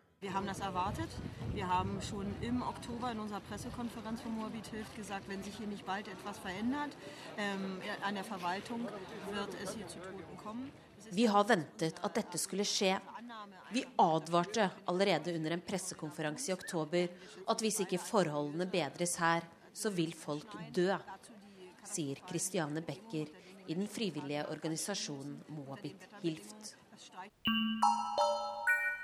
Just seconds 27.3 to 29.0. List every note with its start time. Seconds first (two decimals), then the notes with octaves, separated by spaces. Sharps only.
27.45 A3 F7 F#7
27.82 G#5 A#5 B5 C#6 E6
28.18 D5 G#5 A#5 E6
28.67 F#6 A#6 D7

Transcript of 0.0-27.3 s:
Wir haben das erwartet. Wir haben schon im Oktober in unserer Pressekonferenz von Moabit hilft gesagt, wenn sich hier nicht bald etwas verändert ähm, an der Verwaltung, wird es hier zu Toten kommen. Vi har ventet at dette skulle skje. Vi advarte allerede under en pressekonferanse i oktober at hvis ikke forholdene bedres her, så vil folk dø, sier Christiane Becker i den frivillige organisasjonen Moabit Hilft.